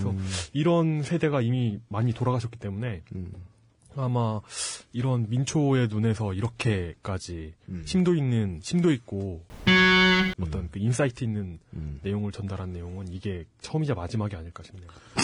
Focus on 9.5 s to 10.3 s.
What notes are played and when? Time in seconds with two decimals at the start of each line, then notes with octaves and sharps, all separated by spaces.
9.67 F#3